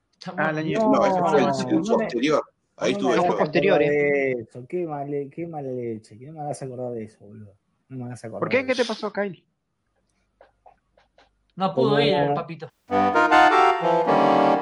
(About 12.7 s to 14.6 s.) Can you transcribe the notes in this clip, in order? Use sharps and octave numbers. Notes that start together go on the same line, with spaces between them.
G2 B3
D#4 F4 A#4
D#4 F4 F5 F#5 A5
F#4 G4 A4 F5 A#5 D6
E3 F3
D3 D#3 G3 A#3 C#4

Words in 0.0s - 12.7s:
Ah, el año... No, ese fue el, posterior. Ahí estuve. No posterior, ¿eh? Eso. Qué, mal, qué mala leche. ¿Qué me vas a acordar de eso, boludo? No me vas a acordar. ¿Por qué? ¿Qué te pasó, Kyle? No pudo ir el papito.